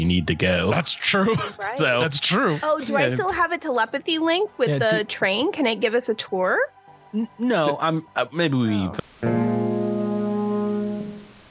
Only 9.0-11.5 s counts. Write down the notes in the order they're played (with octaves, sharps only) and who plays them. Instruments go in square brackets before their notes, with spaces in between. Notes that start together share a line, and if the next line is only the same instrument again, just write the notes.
[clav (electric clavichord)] A#2 F3 [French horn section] G#3